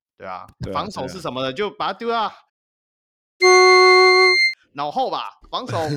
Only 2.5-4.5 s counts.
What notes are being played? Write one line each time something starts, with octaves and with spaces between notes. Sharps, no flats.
F#4 C7